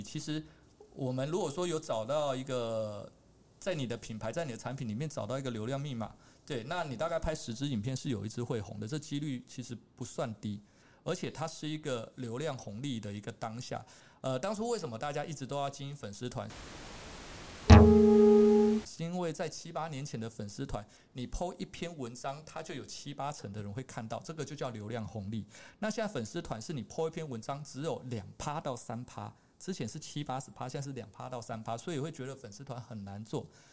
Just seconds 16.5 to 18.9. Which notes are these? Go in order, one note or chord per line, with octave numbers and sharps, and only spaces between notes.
E2 G#2 A3 G#4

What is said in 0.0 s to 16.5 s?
其实我们如果说有找到一个。在你的品牌，在你的产品里面找到一个流量密码，对，那你大概拍十支影片是有一支会红的，这几率其实不算低，而且它是一个流量红利的一个当下。呃，当初为什么大家一直都要经营粉丝团？